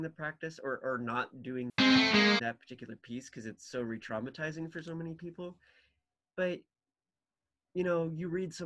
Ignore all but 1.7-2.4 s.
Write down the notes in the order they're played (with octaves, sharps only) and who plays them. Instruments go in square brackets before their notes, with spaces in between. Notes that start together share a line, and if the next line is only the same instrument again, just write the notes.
[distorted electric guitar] G#3 [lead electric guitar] C4
[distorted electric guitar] G#3
A3
[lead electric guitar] G#3 [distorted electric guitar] A#3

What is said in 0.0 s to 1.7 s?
the practice or, or not doing